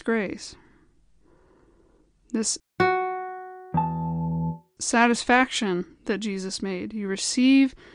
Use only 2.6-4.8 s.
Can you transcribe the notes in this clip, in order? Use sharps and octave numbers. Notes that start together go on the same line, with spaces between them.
F#4
E2 A5